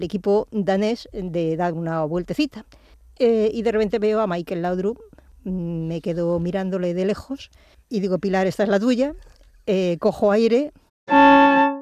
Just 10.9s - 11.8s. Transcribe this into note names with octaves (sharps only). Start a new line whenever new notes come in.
C#4 A5